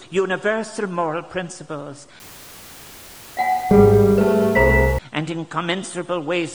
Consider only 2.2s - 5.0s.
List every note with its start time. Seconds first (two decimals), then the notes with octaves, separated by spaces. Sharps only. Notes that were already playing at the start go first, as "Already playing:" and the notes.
3.37 F5 F#5 G#5
3.71 G#1 G3 G#4
4.18 A3 B4 A5
4.55 C2 G#4 C5 A#5 B6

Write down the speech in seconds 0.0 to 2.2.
universal moral principles